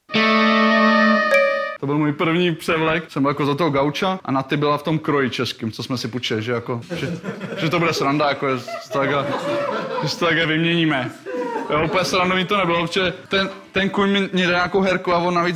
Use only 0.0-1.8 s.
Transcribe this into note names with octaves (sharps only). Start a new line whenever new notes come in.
A3 D5 D#5
C#5 D7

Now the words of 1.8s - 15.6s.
To byl můj první převlek. Jsem byl jako za toho gauča a na ty byla v tom kroji českým, co jsme si půjčili, že, jako, že, že to bude sranda, jako, že, to že to takhle vyměníme. Jo, úplně srandový to nebylo, protože ten, ten kuň mi nějakou herku a on navíc